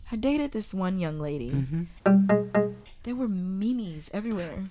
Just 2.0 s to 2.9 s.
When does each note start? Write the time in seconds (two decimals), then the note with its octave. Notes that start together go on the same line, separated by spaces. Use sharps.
2.06 G3
2.30 G#3
2.55 G#3